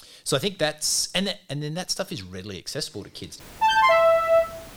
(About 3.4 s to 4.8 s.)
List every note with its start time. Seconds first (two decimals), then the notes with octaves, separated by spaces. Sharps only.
3.61 A5
3.68 G6
3.75 A5
3.82 C6
3.89 E5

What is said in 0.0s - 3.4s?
so I think that's and that, and then that stuff is readily accessible to kids